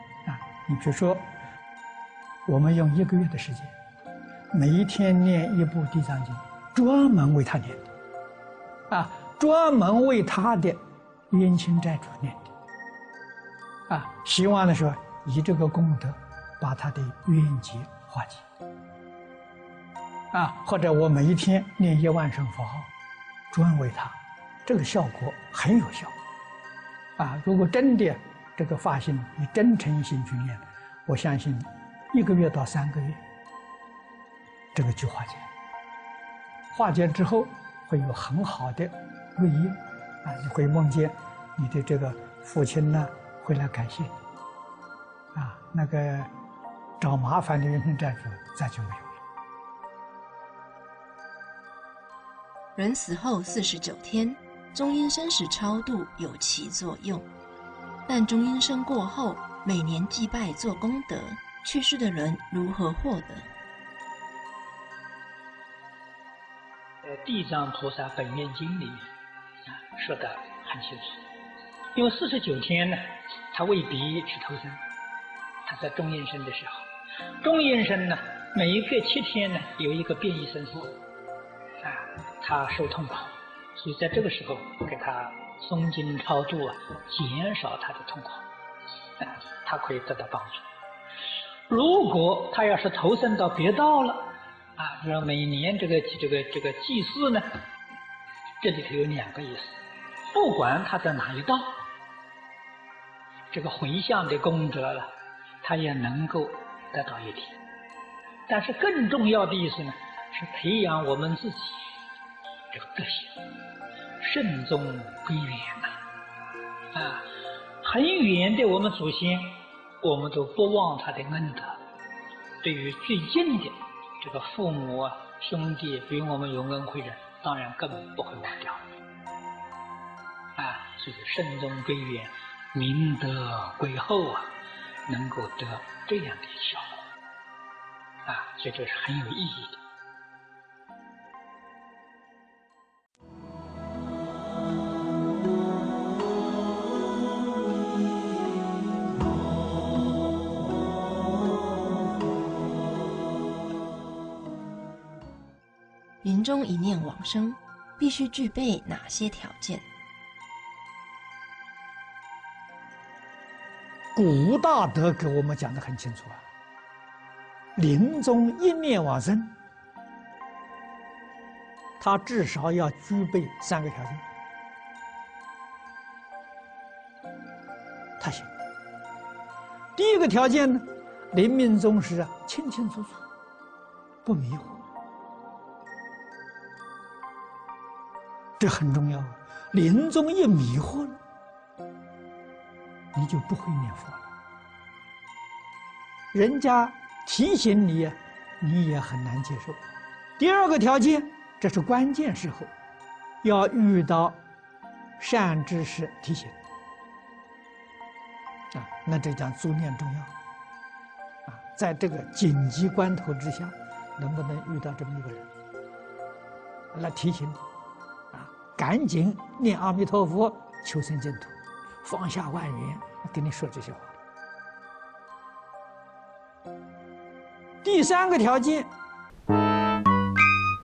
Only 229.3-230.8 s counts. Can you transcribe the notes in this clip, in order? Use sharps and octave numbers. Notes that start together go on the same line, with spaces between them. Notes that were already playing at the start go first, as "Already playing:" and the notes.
G#2 D#4 E4 A4
G2 B4 B5 C#6
D#6 G6 C7 D7